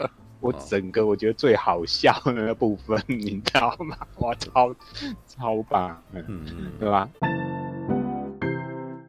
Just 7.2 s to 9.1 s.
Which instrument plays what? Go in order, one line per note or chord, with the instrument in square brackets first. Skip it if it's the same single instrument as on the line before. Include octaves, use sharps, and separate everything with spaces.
[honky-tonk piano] F#1 E3 A5 A6 E7
C#2 G3 B3 F#5
C3 E3 G6 C7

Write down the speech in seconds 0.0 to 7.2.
我整个我觉得最好笑的那部分，你知道吗？哇，超超棒，嗯嗯，对吧？